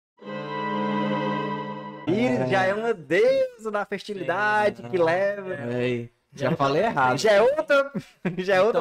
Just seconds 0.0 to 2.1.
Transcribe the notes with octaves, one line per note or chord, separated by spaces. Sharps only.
D3 G#3 D#4 C5 B5